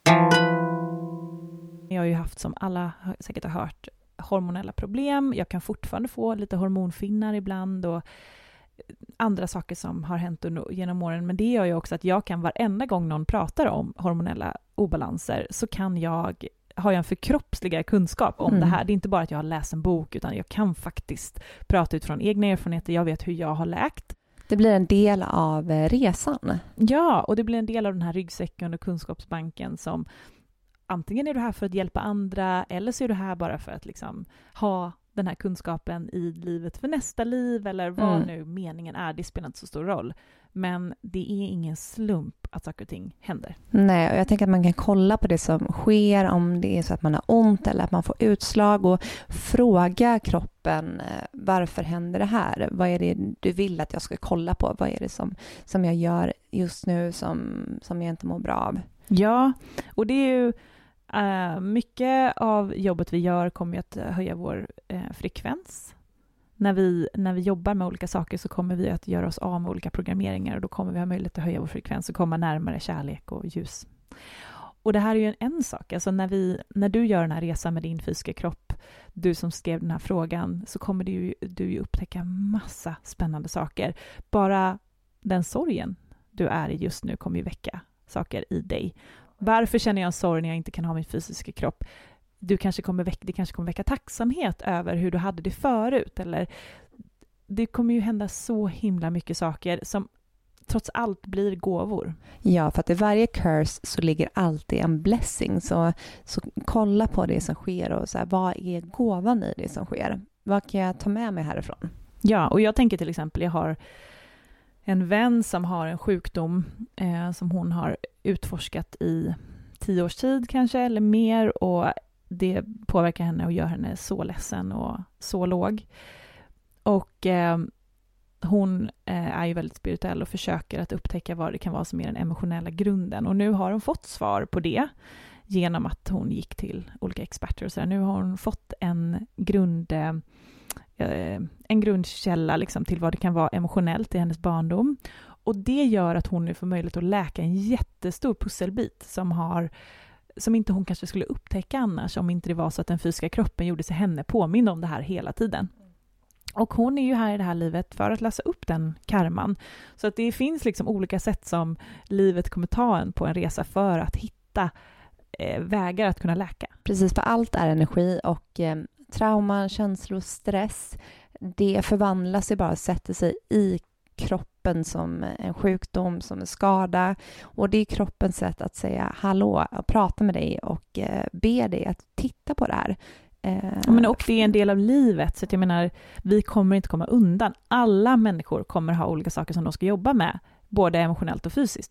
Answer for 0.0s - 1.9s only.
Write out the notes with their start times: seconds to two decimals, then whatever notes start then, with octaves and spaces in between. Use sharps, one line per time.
0.06 E3 F3
0.31 B4 B5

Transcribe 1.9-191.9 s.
Jag har ju haft, som alla säkert har hört, hormonella problem. Jag kan fortfarande få lite hormonfinnar ibland och eh, andra saker som har hänt genom åren. Men det gör ju också att jag kan varenda gång någon pratar om hormonella obalanser så kan jag har jag en förkroppsligare kunskap om mm. det här. Det är inte bara att jag har läst en bok, utan jag kan faktiskt prata utifrån egna erfarenheter. Jag vet hur jag har läkt. Det blir en del av eh, resan. Ja, och det blir en del av den här ryggsäcken och kunskapsbanken som antingen är du här för att hjälpa andra eller så är du här bara för att liksom ha den här kunskapen i livet för nästa liv eller vad mm. nu meningen är, det spelar inte så stor roll. Men det är ingen slump att saker och ting händer. Nej, och jag tänker att man kan kolla på det som sker, om det är så att man har ont eller att man får utslag och fråga kroppen eh, varför händer det här? Vad är det du vill att jag ska kolla på? Vad är det som, som jag gör just nu som, som jag inte mår bra av? Ja, och det är ju Uh, mycket av jobbet vi gör kommer ju att eh, höja vår uh, frekvens. När vi, när vi jobbar med olika saker så kommer vi att göra oss av med olika programmeringar och då kommer vi ha möjlighet att höja vår frekvens och komma närmare kärlek och ljus. Och det här är ju en, en sak, alltså när, vi, när du gör den här resan med din fysiska kropp, du som skrev den här frågan, så kommer du ju, du ju upptäcka massa spännande saker. Bara den sorgen du är i just nu kommer ju väcka saker i dig. Varför känner jag sorg när jag inte kan ha min fysiska kropp? Du kanske kommer väcka, det kanske kommer väcka tacksamhet över hur du hade det förut, eller det kommer ju hända så himla mycket saker som trots allt blir gåvor. Ja, för att i varje curse så ligger alltid en blessing. Så, så kolla på det som sker och så här, vad är gåvan i det som sker? Vad kan jag ta med mig härifrån? Ja, och jag tänker till exempel, jag har en vän som har en sjukdom eh, som hon har utforskat i tio års tid kanske, eller mer, och det påverkar henne och gör henne så ledsen och så låg. Och eh, hon eh, är ju väldigt spirituell och försöker att upptäcka vad det kan vara som är den emotionella grunden. Och nu har hon fått svar på det genom att hon gick till olika experter och sådär. Nu har hon fått en grund eh, en grundkälla liksom till vad det kan vara emotionellt i hennes barndom och det gör att hon nu får möjlighet att läka en jättestor pusselbit som har som inte hon kanske skulle upptäcka annars om inte det var så att den fysiska kroppen gjorde sig henne påminna om det här hela tiden. Och hon är ju här i det här livet för att lösa upp den karman. Så att det finns liksom olika sätt som livet kommer ta en på en resa för att hitta eh, vägar att kunna läka. Precis, för allt är energi och eh, trauman, känslor, stress, det förvandlas ju bara, sätter sig i kroppen som en sjukdom, som en skada. Och det är kroppens sätt att säga hallå, prata med dig och eh, be dig att titta på det här. Eh, men och det är en del av livet, så jag menar, vi kommer inte komma undan. Alla människor kommer ha olika saker som de ska jobba med, både emotionellt och fysiskt.